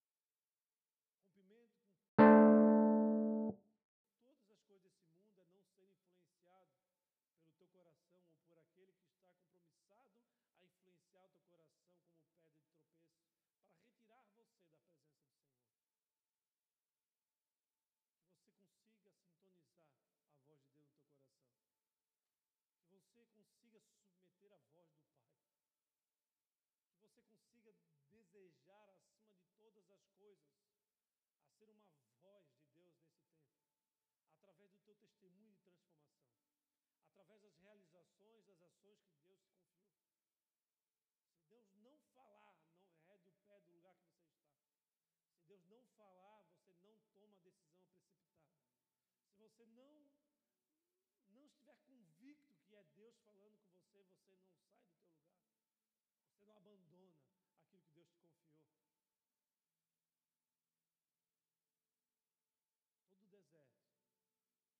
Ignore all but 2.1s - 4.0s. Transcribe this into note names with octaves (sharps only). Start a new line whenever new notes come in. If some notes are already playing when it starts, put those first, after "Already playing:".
A3 D4 C5